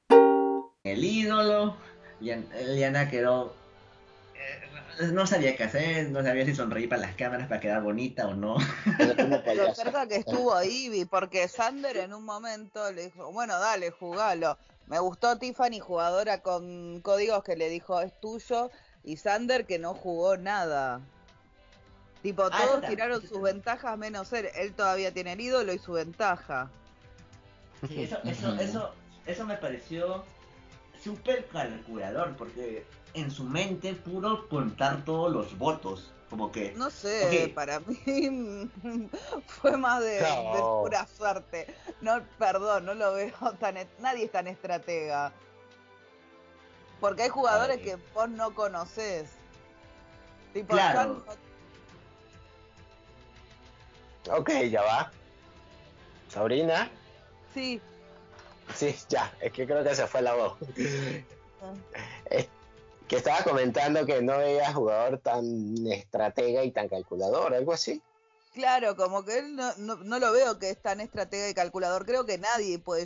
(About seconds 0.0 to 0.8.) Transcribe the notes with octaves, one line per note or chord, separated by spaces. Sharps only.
C#4 G4 A#4 A#5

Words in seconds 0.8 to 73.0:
el ídolo, Liana quedó no sabía qué hacer, no sabía si sonreír para las cámaras para quedar bonita o no. Lo cerca que estuvo Ivy, porque Sander en un momento le dijo, bueno, dale, jugalo. Me gustó Tiffany, jugadora con códigos que le dijo, es tuyo, y Sander que no jugó nada. Tipo, ah, todos tiraron sus ventajas menos él. Él todavía tiene el ídolo y su ventaja. Sí, eso, eso, eso, eso me pareció súper calculador, porque en su mente puro contar todos los votos. Como que. No sé, okay. para mí fue más de, no. de, pura suerte. No, perdón, no lo veo tan. Nadie es tan estratega. Porque hay jugadores Ay. que vos no conoces. Tipo, claro. No... Ok, ya va. Sabrina. Sí. Sí, ya, es que creo que se fue la voz. Ah. Es que estaba comentando que no veía jugador tan estratega y tan calculador, algo así. Claro, como que él no, no, no, lo veo que es tan estratega y calculador. Creo que nadie puede